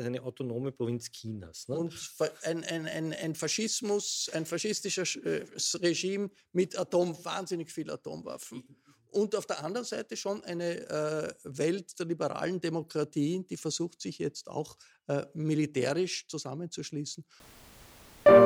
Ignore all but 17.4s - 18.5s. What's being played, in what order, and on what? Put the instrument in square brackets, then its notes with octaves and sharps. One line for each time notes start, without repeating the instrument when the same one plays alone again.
[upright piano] A#2 G3 D5